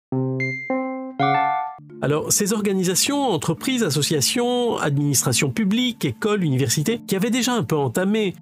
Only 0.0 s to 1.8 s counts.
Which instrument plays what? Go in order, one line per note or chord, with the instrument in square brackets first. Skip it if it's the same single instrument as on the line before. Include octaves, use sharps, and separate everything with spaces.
[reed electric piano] C3
[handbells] C7
[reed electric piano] C4
[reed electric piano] C#3 [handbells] F5 F#5 D6
[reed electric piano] A5